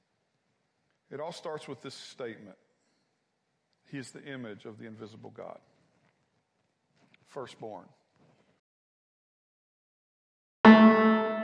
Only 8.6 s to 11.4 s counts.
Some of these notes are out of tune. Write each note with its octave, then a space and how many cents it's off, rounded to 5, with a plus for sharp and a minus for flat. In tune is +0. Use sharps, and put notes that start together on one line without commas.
A3 -5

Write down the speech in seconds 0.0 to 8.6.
It all starts with this statement. He is the image of the invisible God, firstborn